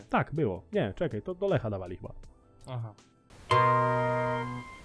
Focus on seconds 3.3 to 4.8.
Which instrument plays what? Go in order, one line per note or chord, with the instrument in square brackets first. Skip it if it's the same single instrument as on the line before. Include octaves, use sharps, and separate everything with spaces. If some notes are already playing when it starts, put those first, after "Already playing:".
[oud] B2 [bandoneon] A#4 [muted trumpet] D#5 [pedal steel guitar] C6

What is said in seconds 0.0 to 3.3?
Tak, było. Nie, czekaj, to do Lecha dawali chyba. Aha.